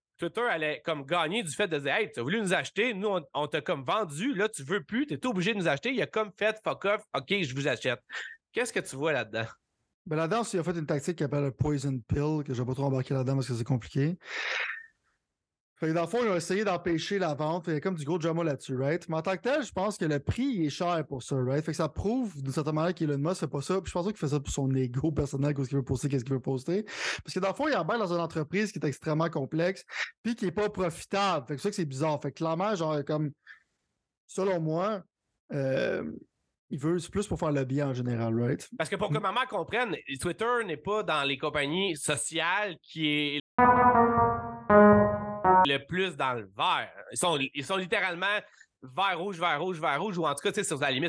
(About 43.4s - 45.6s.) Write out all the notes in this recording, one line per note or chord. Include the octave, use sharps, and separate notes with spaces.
B3
B3
A#3
G#3
F#3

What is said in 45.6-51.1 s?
le plus dans le vert. Ils sont, ils sont littéralement vert rouge, vert rouge, vert rouge, ou en tout cas, tu sais, sur la limite.